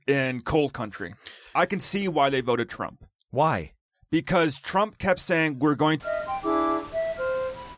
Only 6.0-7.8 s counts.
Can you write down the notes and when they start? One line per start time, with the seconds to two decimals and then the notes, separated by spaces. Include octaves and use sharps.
6.04 D#5 E5 F6
6.26 G5 C6
6.43 D4 E4 G#4 D6
6.91 E5
7.17 C5 F6
7.56 B5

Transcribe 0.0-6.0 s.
in coal country. I can see why they voted Trump Why? Because Trump kept saying we're going